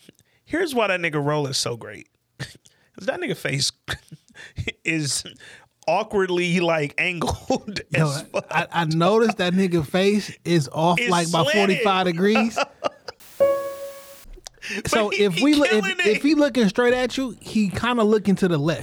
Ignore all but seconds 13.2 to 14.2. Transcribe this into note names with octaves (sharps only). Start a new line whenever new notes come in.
C#5